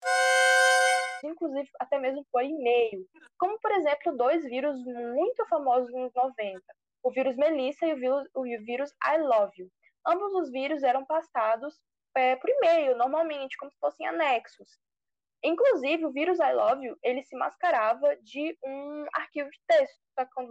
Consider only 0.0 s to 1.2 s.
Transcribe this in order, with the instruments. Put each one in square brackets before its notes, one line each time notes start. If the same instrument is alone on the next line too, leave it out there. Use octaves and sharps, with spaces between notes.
[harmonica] C5 F#5